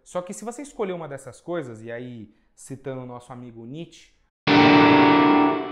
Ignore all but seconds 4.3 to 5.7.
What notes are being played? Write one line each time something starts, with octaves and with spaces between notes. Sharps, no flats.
D4 E4 F#4 G4 A4 A#4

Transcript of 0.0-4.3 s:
Só que se você escolher uma dessas coisas, e aí citando o nosso amigo Nietzsche,